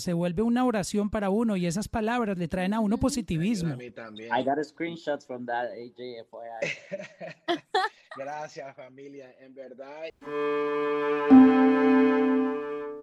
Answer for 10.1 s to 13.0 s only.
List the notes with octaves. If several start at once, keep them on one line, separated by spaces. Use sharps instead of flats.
D3
C4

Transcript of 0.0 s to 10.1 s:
se vuelve una oración para uno y esas palabras le traen a uno positivismo. A mí también. I got a screenshot from that, AJ, FYI. Gracias, familia, en verdad.